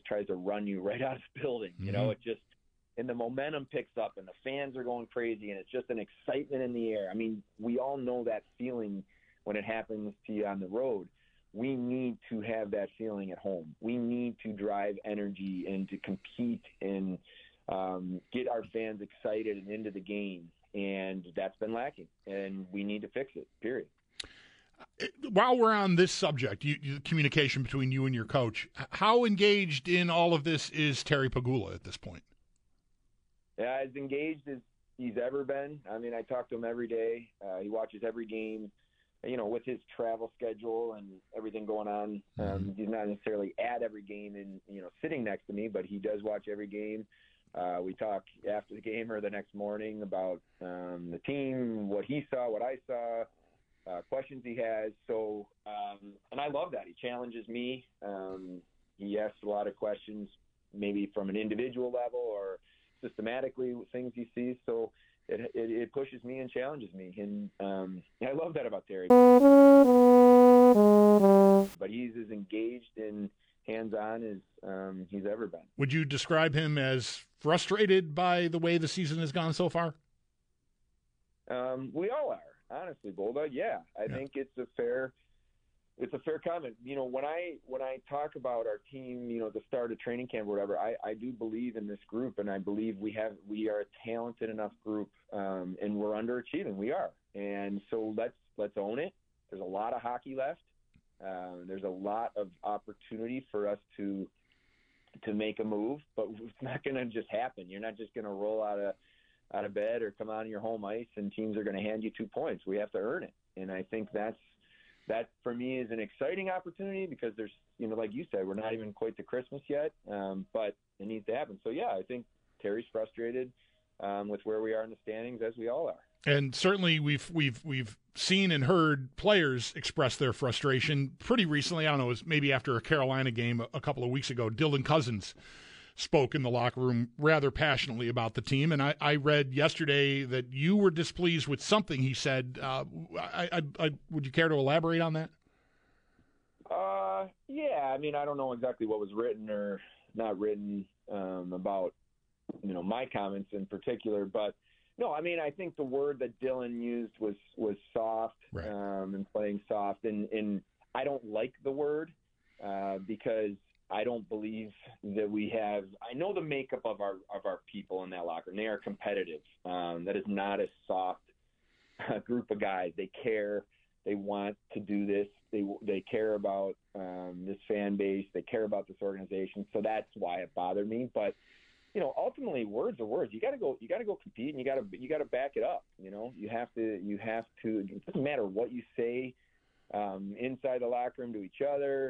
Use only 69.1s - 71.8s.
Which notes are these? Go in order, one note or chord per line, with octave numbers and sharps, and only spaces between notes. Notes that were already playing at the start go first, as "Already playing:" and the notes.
Already playing: B3
C#4
B3
G#3
G3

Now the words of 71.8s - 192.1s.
But he's as engaged and hands-on as um, he's ever been. Would you describe him as frustrated by the way the season has gone so far? Um, we all are, honestly, Bulldog. Yeah, I yeah. think it's a fair it's a fair comment. You know, when I when I talk about our team, you know, the start of training camp or whatever, I, I do believe in this group, and I believe we have we are a talented enough group, um, and we're underachieving. We are, and so let's let's own it. There's a lot of hockey left. Um, there's a lot of opportunity for us to to make a move, but it's not going to just happen. You're not just going to roll out of out of bed or come out on your home ice and teams are going to hand you two points. We have to earn it, and I think that's that for me is an exciting opportunity because there's, you know, like you said, we're not even quite to Christmas yet, um, but it needs to happen. So yeah, I think Terry's frustrated um, with where we are in the standings, as we all are. And certainly, we've we've we've seen and heard players express their frustration pretty recently. I don't know, it was maybe after a Carolina game a couple of weeks ago. Dylan Cozens spoke in the locker room rather passionately about the team. And I, I read yesterday that you were displeased with something he said. Uh, I, I, I, would you care to elaborate on that? Uh, yeah. I mean, I don't know exactly what was written or not written um, about, you know, my comments in particular, but no, I mean, I think the word that Dylan used was was soft right. um, and playing soft, and and I don't like the word uh, because I don't believe that we have. I know the makeup of our of our people in that locker room. They are competitive. Um, that is not a soft uh, group of guys. They care. They want to do this. They they care about um, this fan base. They care about this organization. So that's why it bothered me. But you know, ultimately, words are words. You got to go. You got to go compete, and you got to you got to back it up. You know, you have to. You have to. It doesn't matter what you say um, inside the locker room to each other.